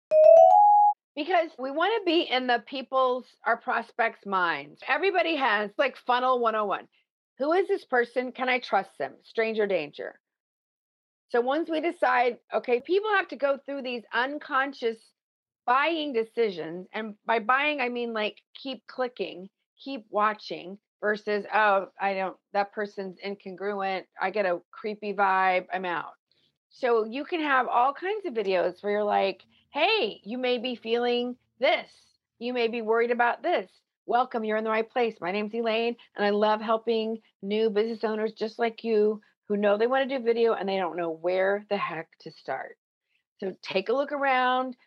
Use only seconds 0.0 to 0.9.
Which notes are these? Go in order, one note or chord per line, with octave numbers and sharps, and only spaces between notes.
D#5
E5
F#5
G#5